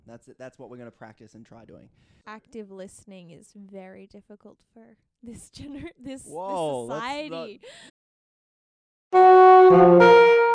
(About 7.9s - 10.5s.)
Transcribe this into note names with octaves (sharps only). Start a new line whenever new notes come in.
F#4
F3
A#4